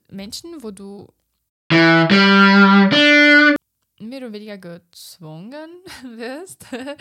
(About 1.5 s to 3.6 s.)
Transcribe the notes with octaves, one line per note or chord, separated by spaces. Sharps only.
E3
G3
D4